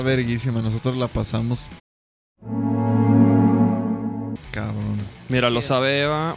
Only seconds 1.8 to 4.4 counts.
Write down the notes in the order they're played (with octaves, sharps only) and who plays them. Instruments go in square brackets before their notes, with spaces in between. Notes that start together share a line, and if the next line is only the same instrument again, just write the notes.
[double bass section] A2 F#3 A3 A#3 C#4